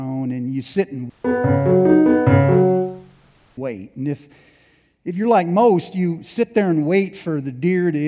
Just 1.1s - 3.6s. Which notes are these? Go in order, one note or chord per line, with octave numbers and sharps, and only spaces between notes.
B3
C#3
F#3
D#4
B3
C#3
F#3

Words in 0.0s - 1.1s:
own and you sit and